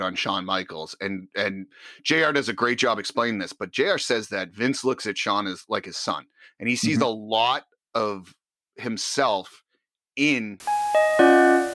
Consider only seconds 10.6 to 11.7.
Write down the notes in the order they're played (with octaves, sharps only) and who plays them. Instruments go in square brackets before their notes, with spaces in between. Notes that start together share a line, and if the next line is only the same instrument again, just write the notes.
[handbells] G#5
D#5
C#4 F4 D5 D#5 F#5 F#6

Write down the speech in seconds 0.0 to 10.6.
on Shawn Michaels. And and JR does a great job explaining this, but JR says that Vince looks at Shawn as like his son, and he sees Mhm. a lot of himself in